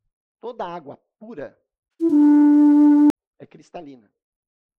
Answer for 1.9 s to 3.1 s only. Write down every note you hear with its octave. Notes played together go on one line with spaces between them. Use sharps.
E4
D4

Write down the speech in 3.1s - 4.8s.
é cristalina.